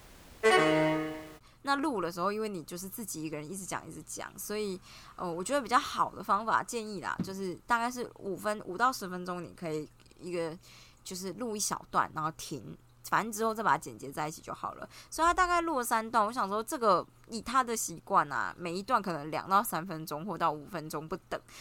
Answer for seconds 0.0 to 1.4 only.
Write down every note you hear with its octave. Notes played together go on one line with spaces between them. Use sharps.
A3
F#4
D#3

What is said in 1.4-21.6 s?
那录的时候，因为你就是自己一个人一直讲一直讲，所以呃，我觉得比较好的方法建议啦，就是大概是五分五到十分钟，你可以一个就是录一小段，然后停。反正之后再把它剪接在一起就好了。所以他大概录了三段，我想说这个以他的习惯啊，每一段可能两到三分钟或到五分钟不等，